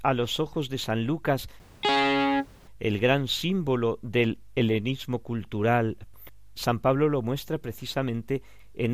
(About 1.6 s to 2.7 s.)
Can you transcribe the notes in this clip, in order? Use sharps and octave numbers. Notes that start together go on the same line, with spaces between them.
C#4 G#4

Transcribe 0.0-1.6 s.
a los ojos de San Lucas